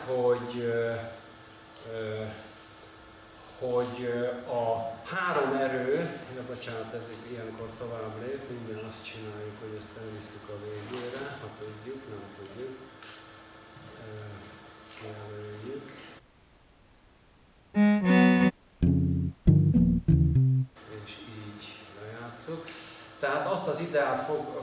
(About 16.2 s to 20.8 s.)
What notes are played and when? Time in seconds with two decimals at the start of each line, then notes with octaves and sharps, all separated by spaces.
17.76 G#3
18.04 F#3 B3
18.83 F2 C#3
19.47 G2 D3 D#3 F3
19.74 D#1 F3 A#3 B3
20.08 D#2 C#3 E3
20.35 C3